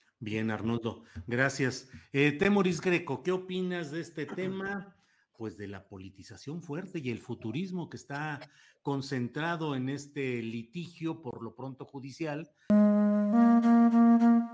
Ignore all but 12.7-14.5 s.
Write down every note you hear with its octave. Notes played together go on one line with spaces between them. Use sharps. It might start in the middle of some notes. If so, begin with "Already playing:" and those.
Already playing: G#3
A#3
A#3
A#3
A#3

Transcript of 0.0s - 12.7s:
Bien, Arnoldo, gracias. Eh, Temoris Greco, ¿qué opinas de este tema? Pues de la politización fuerte y el futurismo que está concentrado en este litigio, por lo pronto judicial,